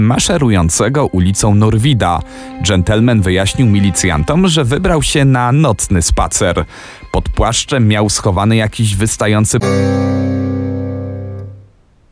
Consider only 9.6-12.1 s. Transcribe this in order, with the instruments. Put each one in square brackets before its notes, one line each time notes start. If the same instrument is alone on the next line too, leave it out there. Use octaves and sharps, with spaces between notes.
[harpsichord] C2 G2 C3 C#5